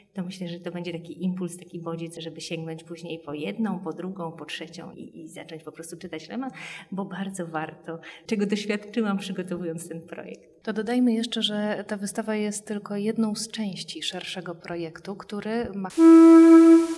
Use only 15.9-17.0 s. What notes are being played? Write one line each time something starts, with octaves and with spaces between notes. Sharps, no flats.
E4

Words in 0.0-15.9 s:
to myślę, że to będzie taki impuls, taki bodziec, żeby sięgnąć później po jedną, po drugą, po trzecią i, i zacząć po prostu czytać Lema, bo bardzo warto, czego doświadczyłam przygotowując ten projekt. To dodajmy jeszcze, że ta wystawa jest tylko jedną z części szerszego projektu, który ma